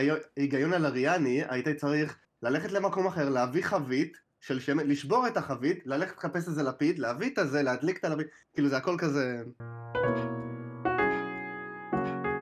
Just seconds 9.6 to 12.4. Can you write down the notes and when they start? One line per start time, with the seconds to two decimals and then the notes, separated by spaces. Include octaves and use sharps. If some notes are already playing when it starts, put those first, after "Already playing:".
Already playing: A#2 A#3
9.95 B4
10.03 B2 A#3 E4 C#5
10.85 F#4
10.98 F#3 C#4 E4 G#4
11.92 C#3 F#3 A#3 F#4
12.24 G#4